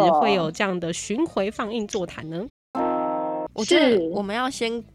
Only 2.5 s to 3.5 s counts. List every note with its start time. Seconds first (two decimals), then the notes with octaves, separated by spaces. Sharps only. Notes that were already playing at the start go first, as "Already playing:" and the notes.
2.75 D#3 F3 C4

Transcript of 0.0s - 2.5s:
会有这样的巡回放映座谈呢？